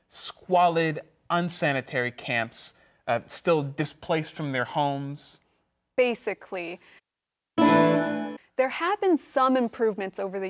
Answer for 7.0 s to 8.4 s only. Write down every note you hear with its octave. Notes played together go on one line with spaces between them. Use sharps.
E3 A3 D4 E4